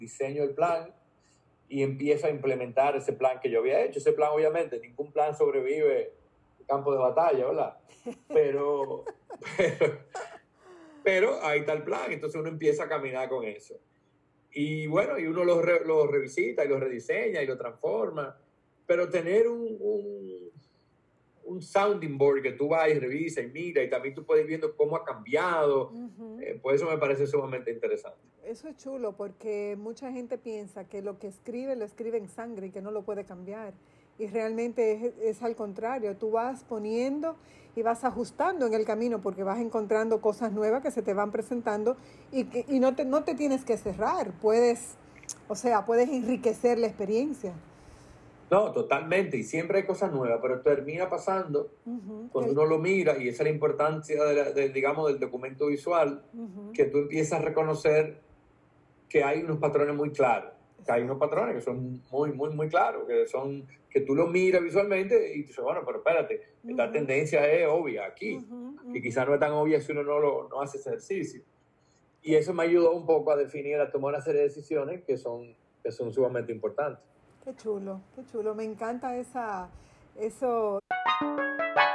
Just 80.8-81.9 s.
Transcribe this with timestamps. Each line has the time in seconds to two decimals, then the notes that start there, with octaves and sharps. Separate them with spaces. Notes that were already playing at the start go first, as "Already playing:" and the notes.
80.91 F#5
81.06 A#5 C6 D#6
81.21 D4
81.38 C#5
81.59 E5
81.76 D5 F#5 G#5 A5 B5 C#6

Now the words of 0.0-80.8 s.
diseño el plan, y empiezo a implementar ese plan que yo había hecho. Ese plan, obviamente, ningún plan sobrevive el campo de batalla, ¿verdad? Pero, pero, ahí está el plan, entonces uno empieza a caminar con eso. Y bueno, y uno lo, lo revisita y lo rediseña y lo transforma, pero tener un, un sounding board que tú vas y revisas y mira y también tú puedes ir viendo cómo ha cambiado. Eh, por eso me parece sumamente interesante. Eso es chulo porque mucha gente piensa que lo que escribe lo escribe en sangre y que no lo puede cambiar. Y realmente es, al contrario, tú vas poniendo y vas ajustando en el camino porque vas encontrando cosas nuevas que se te van presentando y, y no, te, no te tienes que cerrar, puedes, o sea, puedes enriquecer la experiencia. No, totalmente, y siempre hay cosas nuevas, pero termina pasando cuando uno lo mira, y esa es la importancia, de, digamos, del documento visual, que tú empiezas a reconocer que hay unos patrones muy claros, que hay unos patrones que son muy, muy, muy claros, que son, que tú lo miras visualmente y dices, bueno, pero espérate, esta tendencia es obvia aquí, y quizás no es tan obvia si uno no, lo, no hace ese ejercicio. Y eso me ayudó un poco a definir, a tomar una serie de decisiones que son, que son sumamente importantes. Qué chulo, qué chulo. Me encanta esa, eso